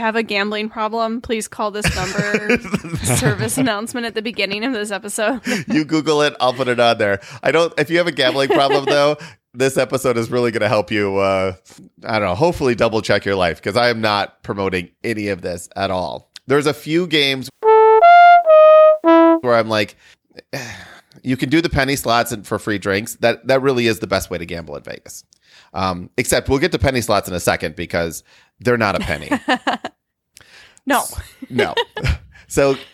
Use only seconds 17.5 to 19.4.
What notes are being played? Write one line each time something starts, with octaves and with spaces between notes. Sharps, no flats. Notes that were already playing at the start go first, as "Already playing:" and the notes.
A4
F5
D#5
E4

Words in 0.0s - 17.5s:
have a gambling problem, please call this number service announcement at the beginning of this episode? you Google it, I'll put it on there. I don't. If you have a gambling problem, though, this episode is really going to help you. Uh, I don't know. Hopefully, double check your life because I am not promoting any of this at all. There's a few games